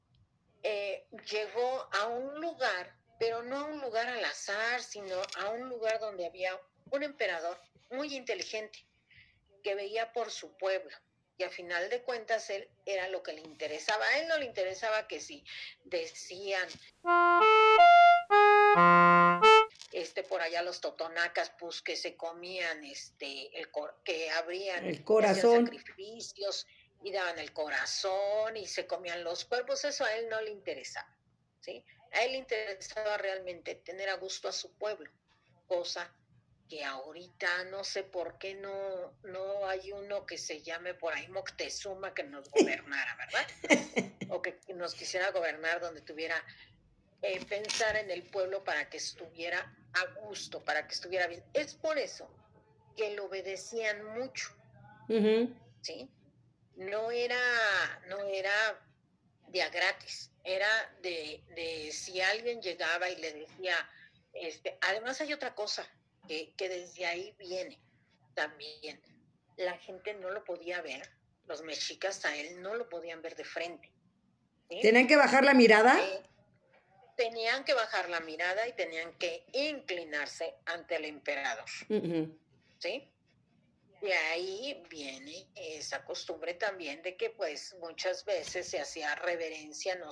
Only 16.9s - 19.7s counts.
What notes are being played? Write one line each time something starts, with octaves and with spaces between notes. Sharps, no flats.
F4
A4
F5
G#4
F3
A4